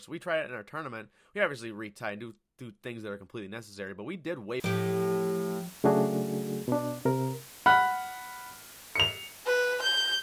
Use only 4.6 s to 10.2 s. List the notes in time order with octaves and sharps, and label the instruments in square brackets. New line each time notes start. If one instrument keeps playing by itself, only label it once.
[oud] A2 G4 [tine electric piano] F3
[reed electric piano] C#3 F#3 A3 D4 F#4 G#4
B2 D4
C3 A#4
[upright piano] F#5 B5 F6 F#6
C#7 F7
[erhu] B4
G6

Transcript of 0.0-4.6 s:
So we tried it in our tournament. We obviously retie and do do things that are completely necessary, but we did way